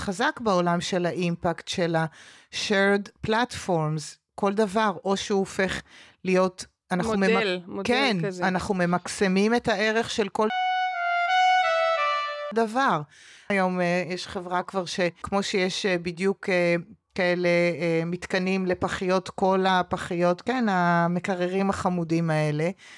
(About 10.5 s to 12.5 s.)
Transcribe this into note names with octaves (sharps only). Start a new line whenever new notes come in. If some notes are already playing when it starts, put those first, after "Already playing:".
Already playing: F#5
F5
F#5
E5
D5